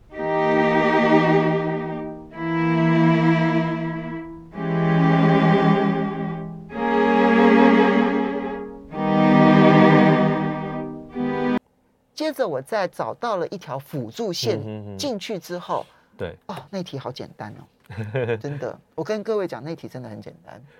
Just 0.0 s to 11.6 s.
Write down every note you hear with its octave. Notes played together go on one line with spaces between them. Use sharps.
E3 A#3 D#4 G4
E3 A#3 E4
E3 G#3 C#4 G4
G3 A#3 C#4 G#4
D#3 G3 B3 D#4 G4
D#3 G#3 B3 G4